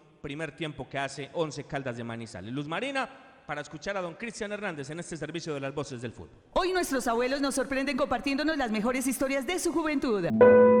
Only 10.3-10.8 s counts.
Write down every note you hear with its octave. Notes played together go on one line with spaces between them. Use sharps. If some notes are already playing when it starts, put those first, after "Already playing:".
Already playing: A2
B4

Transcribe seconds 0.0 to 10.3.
primer tiempo que hace 11 Caldas de Manizales. Luz Marina, para escuchar a don Cristian Hernández en este servicio de las voces del fútbol. Hoy nuestros abuelos nos sorprenden compartiéndonos las mejores historias de su juventud.